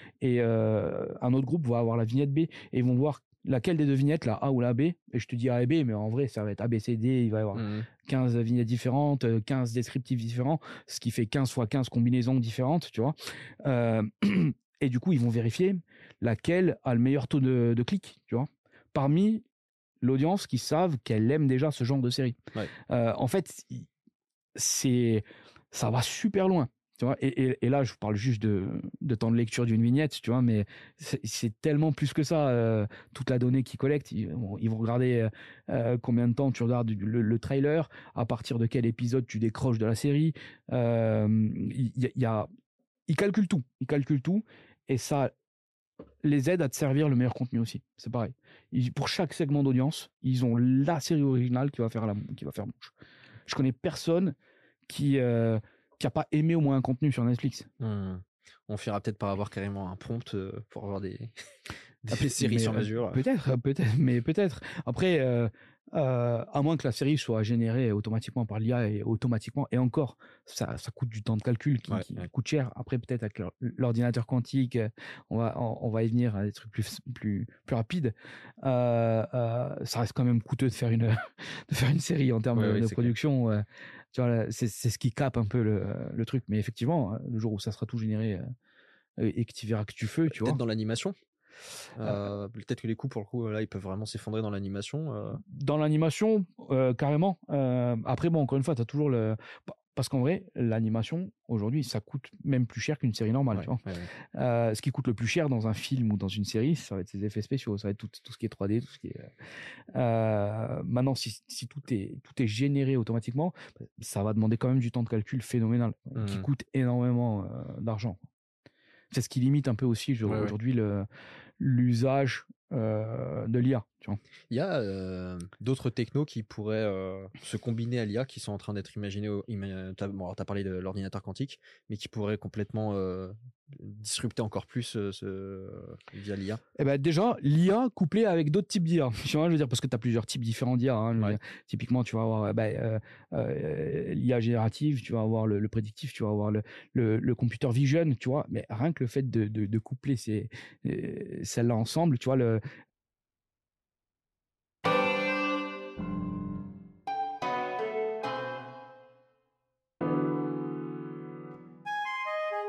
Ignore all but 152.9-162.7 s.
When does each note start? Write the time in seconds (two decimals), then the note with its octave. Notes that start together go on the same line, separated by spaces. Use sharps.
154.85 G3 B3 D4 C5
155.97 F1 G2 C6
157.07 G5
157.42 F#3 B3 C#5 D#5 F#5
157.79 A3
158.23 B2 C4 C5 G#5
160.01 D3 E3 F#3 B3
161.86 G#5
162.05 C6
162.26 D#5
162.52 G#4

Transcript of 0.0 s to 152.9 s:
et euh, un autre groupe va avoir la vignette B et ils vont voir laquelle des deux vignettes, la A ou la B? Et je te dis A et B, mais en vrai, ça va être A, B, C, D. Il va y avoir 15 mmh. vignettes différentes, 15 descriptifs différents, ce qui fait 15 fois 15 combinaisons différentes, tu vois. Euh, et du coup, ils vont vérifier laquelle a le meilleur taux de, de clic, tu vois, parmi l'audience qui savent qu'elle aime déjà ce genre de série. Euh, en fait, c'est ça va super loin. Et, là, je vous parle juste de, temps de lecture d'une vignette, tu vois, mais c'est tellement plus que ça. Euh, toute la donnée qu'ils collectent, ils, vont regarder euh, combien de temps tu regardes le, trailer, à partir de quel épisode tu décroches de la série. Euh, il y, a, ils calculent tout, ils calculent tout, et ça les aide à te servir le meilleur contenu aussi. C'est pareil. pour chaque segment d'audience, ils ont la série originale qui va faire qui va faire mouche. Je connais personne qui euh, qui a pas aimé au moins un contenu sur Netflix. Hmm. On finira peut-être par avoir carrément un prompt euh, pour avoir des, des séries sur mesure. Peut-être, peut-être, mais peut-être. Après, euh, euh, à moins que la série soit générée automatiquement par l'IA et automatiquement et encore ça, ça coûte du temps de calcul qui, qui coûte cher. Après peut-être avec l'ordinateur quantique on va on, va y venir à des trucs plus plus plus rapides. Euh, euh, ça reste quand même coûteux de faire une de faire une série en termes de, production euh, tu vois c'est c'est ce qui cape un peu le, le truc. Mais effectivement le jour où ça sera tout généré euh, et que tu verras que tu fais tu vois. dans l'animation euh, peut-être que les coûts pour le coup là ils peuvent vraiment s'effondrer dans l'animation. Euh. Dans l'animation euh, carrément. après bon encore une fois tu as toujours le parce qu'en vrai l'animation aujourd'hui ça coûte même plus cher qu'une série normale. ce qui coûte le plus cher dans un film ou dans une série ça va être ses effets spéciaux, ça va être tout, tout ce qui est 3D, tout ce qui est. maintenant si, si tout est tout est généré automatiquement ça va demander quand même du temps de calcul phénoménal qui mmh. coûte énormément d'argent c'est ce qui limite un peu aussi aujourd'hui l'usage euh, de l'IA. Il y a euh, d'autres technos qui pourraient euh, se combiner à l'IA, qui sont en train d'être imaginés. Au, tu as, parlé de l'ordinateur quantique, mais qui pourraient complètement euh, disrupter encore plus euh, ce, via l'IA Eh ben déjà, l'IA couplée avec d'autres types d'IA. je veux dire parce que tu as plusieurs types différents d'IA. Hein, typiquement, tu vas avoir euh, l'IA générative, tu vas avoir le, le, prédictif, tu vas avoir le, le, le, computer vision, tu vois. Mais rien que le fait de, de, de coupler ces euh, celles-là ensemble, tu vois le